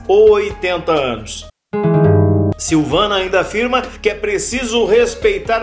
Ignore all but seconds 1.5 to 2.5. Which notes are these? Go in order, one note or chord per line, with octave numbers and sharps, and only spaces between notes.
G#3
E3
D#3
G2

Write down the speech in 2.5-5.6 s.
Silvana ainda afirma que é preciso respeitar